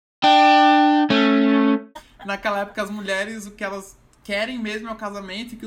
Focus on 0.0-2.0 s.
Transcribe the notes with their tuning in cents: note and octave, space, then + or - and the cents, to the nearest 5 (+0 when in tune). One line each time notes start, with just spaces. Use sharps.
D4 +25 G5 +0
A3 +0 C#4 -15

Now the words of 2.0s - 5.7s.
Naquela época, as mulheres, o que elas querem mesmo é o casamento e o que